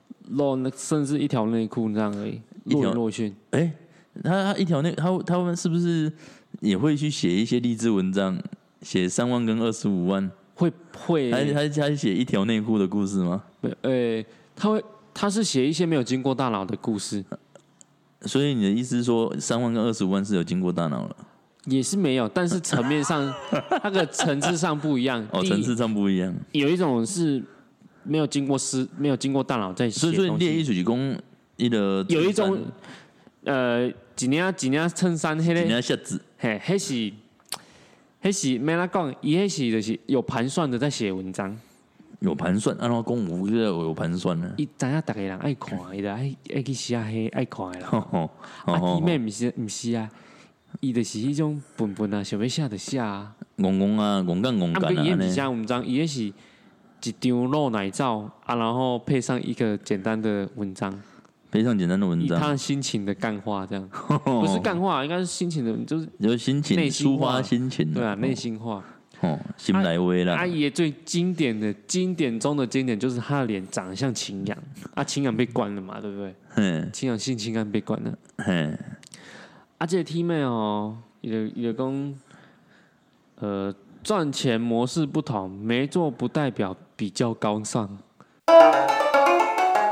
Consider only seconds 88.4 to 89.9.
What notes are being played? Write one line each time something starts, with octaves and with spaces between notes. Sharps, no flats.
E4
D#3
C#3
A4
D5
C#4
F4
A4
F#4
G#3